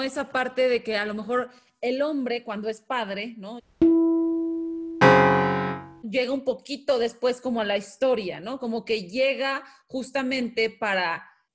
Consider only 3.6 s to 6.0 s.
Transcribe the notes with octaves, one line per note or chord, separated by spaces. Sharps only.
E4
F#2 C#3 C4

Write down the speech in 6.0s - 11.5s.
Llega un poquito después como a la historia, ¿no? Como que llega justamente para,